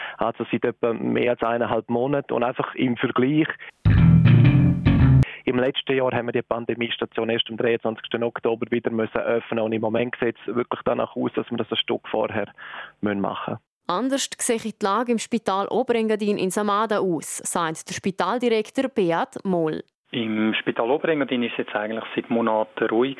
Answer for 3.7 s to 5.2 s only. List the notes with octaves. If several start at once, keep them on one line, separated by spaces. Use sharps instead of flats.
G#1 E2
E1 E2 D3
A#2 D3 E3 F3
F1 C3 D#3 D4
F#1 A#3 C#4
D1 D2 C3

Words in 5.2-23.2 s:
im letzten Jahr haben wir die Pandemiestation erst am 23. Oktober wieder müssen öffnen und im Moment sieht es wirklich danach aus, dass wir das ein Stück vorher machen müssen. Anders sehe die Lage im Spital Oberengadin in Samada aus, sagt der Spitaldirektor Beat Moll. Im Spital Oberengadin ist es jetzt eigentlich seit Monaten ruhig.